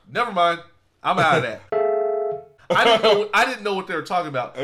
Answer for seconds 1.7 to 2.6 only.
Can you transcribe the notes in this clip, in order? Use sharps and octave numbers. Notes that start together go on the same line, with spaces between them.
G#4 A4 E5 F5